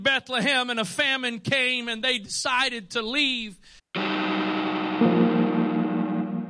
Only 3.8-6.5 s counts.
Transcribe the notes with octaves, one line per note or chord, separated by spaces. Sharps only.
F#3 G3 D#4
F3 A#3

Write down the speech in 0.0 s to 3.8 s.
Bethlehem and a famine came and they decided to leave